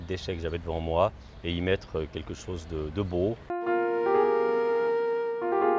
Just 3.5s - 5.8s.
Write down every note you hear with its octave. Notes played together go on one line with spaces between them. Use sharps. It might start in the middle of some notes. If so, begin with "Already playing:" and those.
Already playing: F4
F4 A#4
G4
G#4
G4
F4
G4
F4 G#4